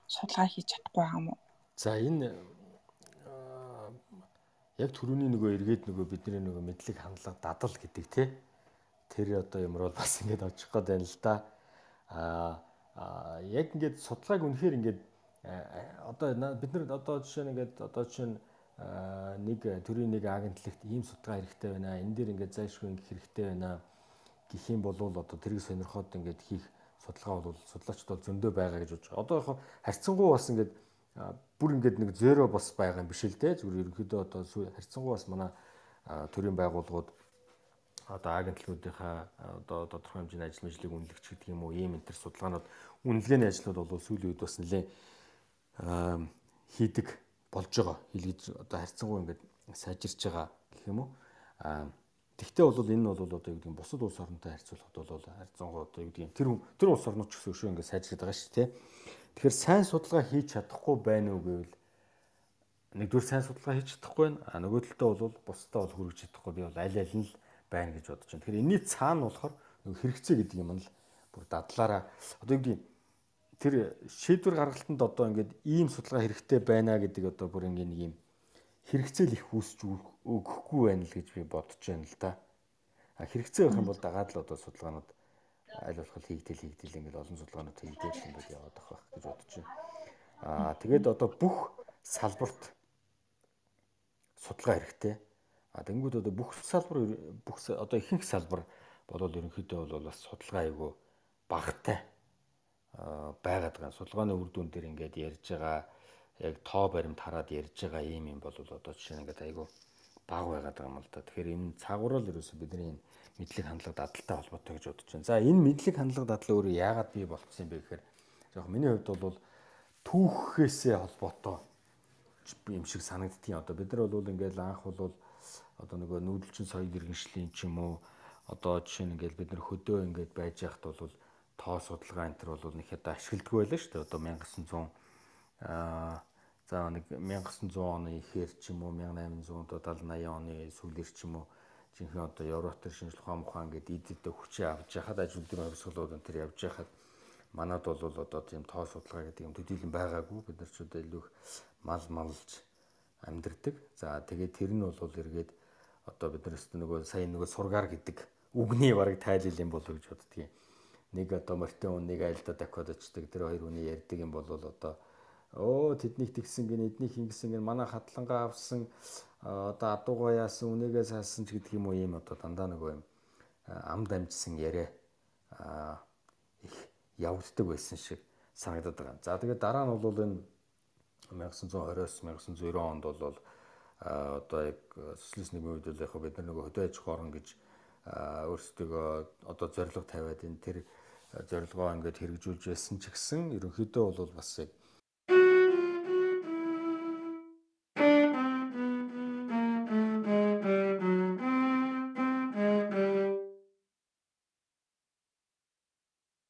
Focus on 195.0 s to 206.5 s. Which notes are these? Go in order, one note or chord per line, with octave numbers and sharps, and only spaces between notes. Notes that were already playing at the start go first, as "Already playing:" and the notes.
F#4
F4
F#4
E4
D4
C4
B3
B3
A#3
A3
G#3
G3
F#3
C4
C4
G#3
G3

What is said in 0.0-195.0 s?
судалгаа хийж чадахгүй байгаа мó? За энэ яг түрүүний нөгөө эргээд нөгөө бидний нөгөө мэдлэг хандлага дадал гэдэг те тэр одоо юмруу бас ингэж очих гээд байна л да а яг ингээд судалгааг үнэхээр ингээд одоо бид нар одоо жишээ нь ингээд одоо жишээ нь нэг төрийн нэг агентлагт ийм судалгаа хэрэгтэй байна. Энэ дээр ингээд зайлшгүй ингэх хэрэгтэй байна гэх юм бол одоо тэрийг сонирхоод ингээд хийх судалгаа бол судлаачд бол зөндөө байгаа гэж бодож. Одоо яг харьцангуй бас ингээд бүр ингээд нэг зеро бас байгаа юм биш л дээ. Зүгээр ерөнхийдөө одоо харьцангуй бас манай төрийн байгууллагууд одоо агентлагуудынхаа одоо тодорхой хэмжээний ажил мэжлийг үнэлэгч гэдэг юм уу ийм энэ төр судалгаанууд үнэлгээний ажлууд бол сүүлийн үед бас нэлээд хийдэг болж байгаа. Хэлгэж одоо харьцангуй ингээд сайжирч байгаа гэх юм уу. Тэгтээ бол энэ нь бол одоо юу гэдэг нь бусад улс оронтой харьцуулахад бол харьцангуй одоо юу гэдэг нь тэр тэр улс орнууд ч гэсэн өшөө ингээд сайжирч байгаа шүү дээ. Тэгэхээр сайн судалгаа хийж чадахгүй байна уу гэвэл нэгдүгээр сайн судалгаа хийж чадахгүй байна. А нөгөө талдаа бол бусдаа бол хүргэж чадахгүй би бол аль аль нь л байна гэж бодож байна. Тэгэхээр энэний цаана болохоор хэрэгцээ гэдэг юм нь л бүр дадлаараа одоо юу гэдэг тэр шийдвэр гаргалтанд одоо ингээд ийм судалгаа хэрэгтэй байна гэдэг одоо бүр ингээд нэг юм хэрэгцээл их үүсч өгөхгүй байна л гэж би бодож байна л да. А хэрэгцээ байх юм бол дагаад л одоо судалгаанууд аль болох хийгдэл хийгдэл ингээд олон судалгаанууд хийгдэл ингээд яваад байх гэж бодож байна. Аа тэгээд одоо бүх салбарт судалгаа хэрэгтэй. А тэнгууд одоо бүх салбар бүх одоо ихэнх салбар болол ерөнхийдөө бол бас судалгаа айгу багтай байгаад байгаа. Судалгааны үр дүн дээр ингээд ярьж байгаа яг тоо баримт хараад ярьж байгаа юм юм бол одоо жишээ нь ингээд айгу баг байгаад байгаа юм л да. Тэгэхээр энэ цагуурал ерөөсө бидний мэдлэг хандлага дадалтай холбоотой гэж бодож байна. За энэ мэдлэг хандлага дадлаа өөрөө яагаад бий болцсон юм бэ гэхээр яг миний хувьд бол түүхээсээ холбоотой юм шиг санагдтiin. Одоо бид нар бол ингээд анх бол одоо нөгөө нүүдэлчин соёл иргэншлийн ч юм уу одоо жишээ нь ингээд бид нар хөдөө ингээд байж яхад бол тоо судалгаа энэ төр бол нэг хэд ашигладаг байлаа шүү дээ. Одоо 1900 аа за нэг 1900 оны ихээр ч юм уу 1870 80 оны сүүлэр ч юм уу жинхэнэ одоо Европ төр шинжлэх ухаан ухаан гэдэг идэдээ хүчээ авч яхад ажил дээр хувьсгалууд энэ төр явж яхад манад бол одоо тийм тоо судалгаа гэдэг юм төдийлөн байгаагүй бид нар ч одоо илүү мал малж амьдэрдэг. За тэгээд тэр нь бол эргээд одоо бид нараас нөгөө сая нөгөө сургаар гэдэг үгний бараг тайлал юм болов гэж боддгийг нэг одоо мартин нэг айлда дахиад очдаг тэр хоёр хүний ярьдаг юм бол одоо оо тэднийг тэгсэн гин эднийг ингэсэн гин манай хатлангаа авсан одоо адуугаа яасан үнэгээ саасан ч гэдэг юм уу юм одоо дандаа нөгөө юм амд амжсан яриа их явагддаг байсан шиг санагдаад байгаа. За тэгээд дараа нь бол энэ 1920-с 1990 онд бол одоо яг социалист нийгмийн үед л яг бид нар нөгөө хөдөө аж ахуй орн гэж өөрсдөө одоо зорилго тавиад энэ тэр зорилгоо ингээд хэрэгжүүлж байсан ч гэсэн ерөнхийдөө бол бас яг